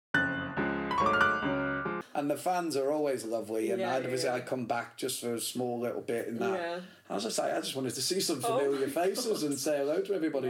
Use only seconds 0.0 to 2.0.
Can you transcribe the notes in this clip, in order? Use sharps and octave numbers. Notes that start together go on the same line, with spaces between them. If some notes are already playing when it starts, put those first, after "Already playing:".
F#1 F2 C#3 F#6 A6
C#2 C#3 F3 G#3
B5
G#1 G#2 F#3 A3 C#6
D6
F6
D6 F#6
C#2 C#3 F#3
F3 G#3